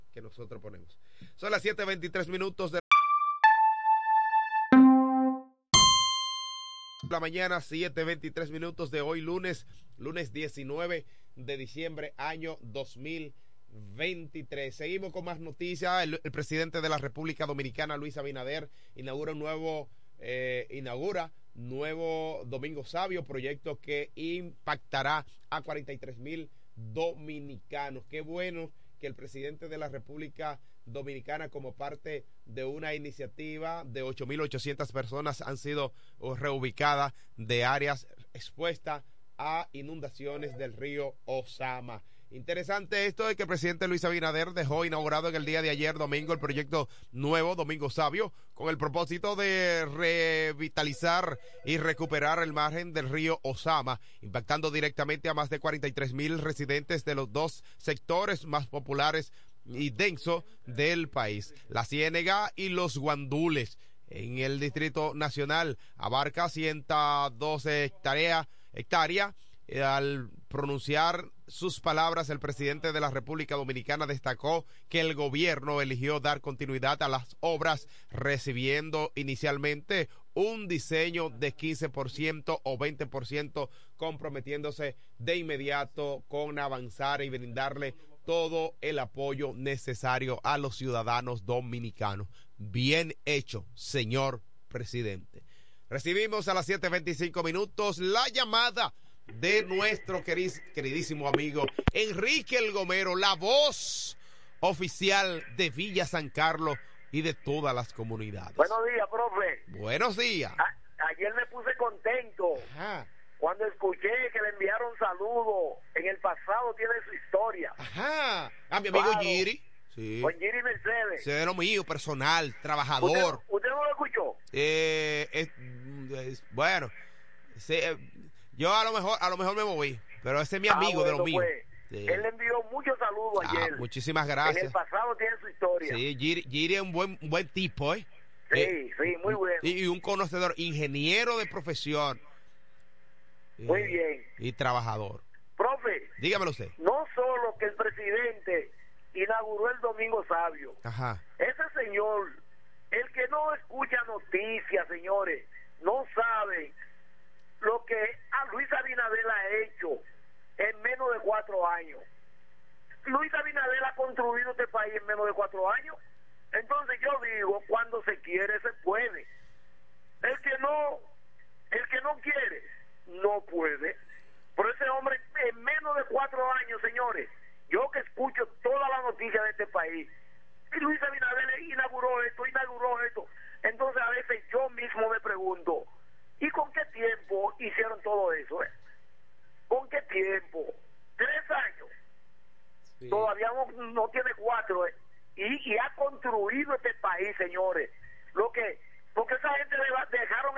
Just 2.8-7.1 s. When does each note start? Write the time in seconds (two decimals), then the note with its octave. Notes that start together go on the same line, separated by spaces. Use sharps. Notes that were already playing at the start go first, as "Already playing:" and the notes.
2.91 D6
3.44 A5
4.72 C4
5.74 C6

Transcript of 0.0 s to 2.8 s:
que nosotros ponemos. Son las 7.23 minutos de